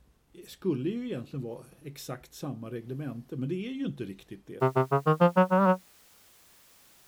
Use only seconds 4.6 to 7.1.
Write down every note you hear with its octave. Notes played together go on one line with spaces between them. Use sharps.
C3
C3
C#3
D#3
F3
F#3
F#3
G3
F#3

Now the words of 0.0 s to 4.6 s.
skulle ju egentligen vara exakt samma reglemente men det är ju inte riktigt det.